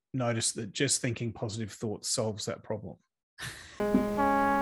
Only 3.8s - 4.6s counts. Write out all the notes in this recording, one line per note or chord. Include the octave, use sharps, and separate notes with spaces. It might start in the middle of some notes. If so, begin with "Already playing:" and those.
Already playing: G#3
G#3
C#4